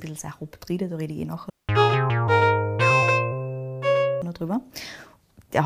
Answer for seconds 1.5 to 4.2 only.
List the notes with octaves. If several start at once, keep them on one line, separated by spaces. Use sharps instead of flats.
G#2
A#2 G#4
C3
A#2
G#2 A#4
A#2 C5
C3
A#2
C3
C#5